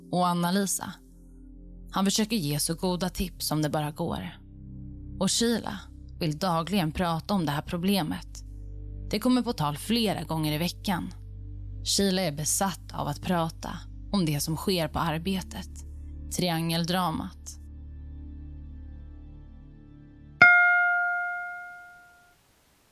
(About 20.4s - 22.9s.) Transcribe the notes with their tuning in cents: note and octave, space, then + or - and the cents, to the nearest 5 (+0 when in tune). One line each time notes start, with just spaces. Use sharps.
F5 +25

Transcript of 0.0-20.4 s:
och Anna-Lisa. Han försöker ge så goda tips som det bara går. Och Sheila vill dagligen prata om det här problemet. Det kommer på tal flera gånger i veckan. Sheila är besatt av att prata om det som sker på arbetet. Triangeldramat.